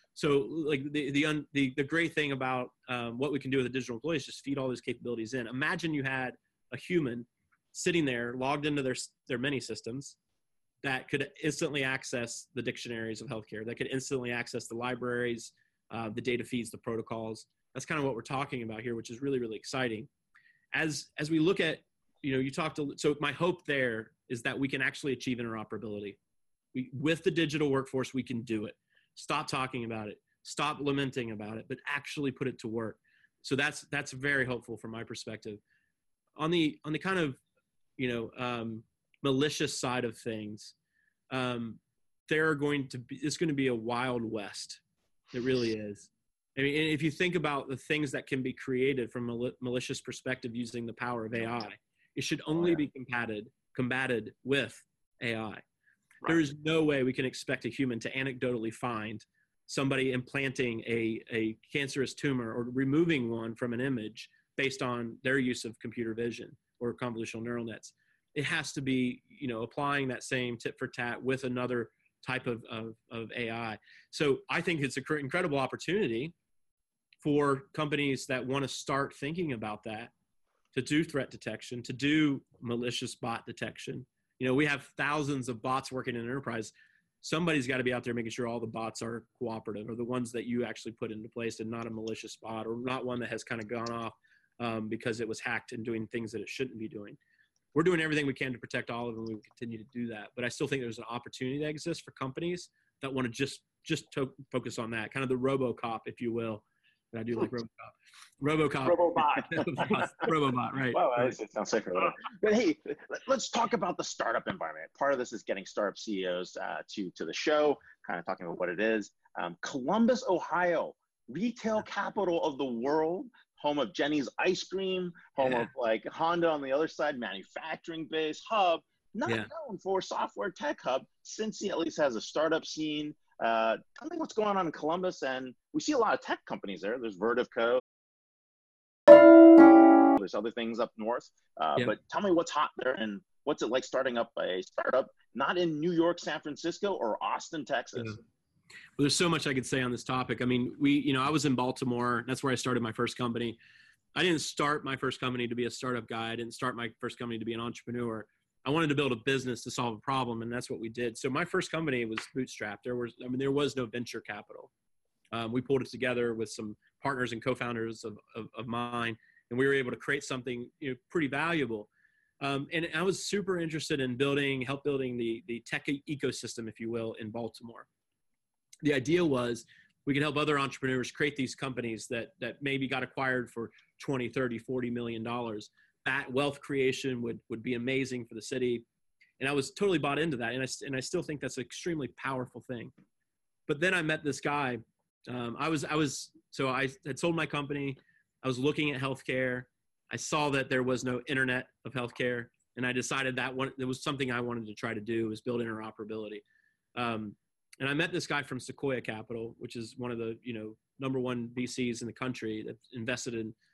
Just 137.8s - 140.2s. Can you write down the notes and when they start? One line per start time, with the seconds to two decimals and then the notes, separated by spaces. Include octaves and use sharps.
139.08 E4 D5 F5
139.58 C#4 G4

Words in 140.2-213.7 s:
There's other things up north, uh, yeah. but tell me what's hot there and what's it like starting up a startup not in New York, San Francisco, or Austin, Texas. Yeah. Well, there's so much I could say on this topic. I mean, we, you know, I was in Baltimore. That's where I started my first company. I didn't start my first company to be a startup guy. I didn't start my first company to be an entrepreneur. I wanted to build a business to solve a problem, and that's what we did. So my first company was bootstrapped. There was, I mean, there was no venture capital. Um, we pulled it together with some partners and co-founders of, of, of, mine, and we were able to create something you know, pretty valuable. Um, and I was super interested in building, help building the the tech ecosystem, if you will, in Baltimore. The idea was we could help other entrepreneurs create these companies that that maybe got acquired for 20 30 40 million dollars that wealth creation would would be amazing for the city and i was totally bought into that and i, and I still think that's an extremely powerful thing but then i met this guy um, i was i was so i had sold my company i was looking at healthcare i saw that there was no internet of healthcare and i decided that one it was something i wanted to try to do was build interoperability um, and I met this guy from Sequoia Capital, which is one of the you know number one VCs in the country that invested in